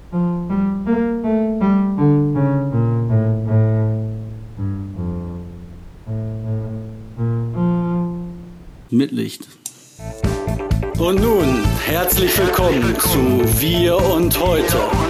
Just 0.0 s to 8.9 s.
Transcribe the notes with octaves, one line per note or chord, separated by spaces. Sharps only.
F3
G3
A#3
A3
G3
D3
C#3
A#2
A2
A2
G2
F2
A2
A2
A#2
F3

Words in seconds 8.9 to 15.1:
Mit Licht. Und nun, herzlich willkommen zu Wir und Heute,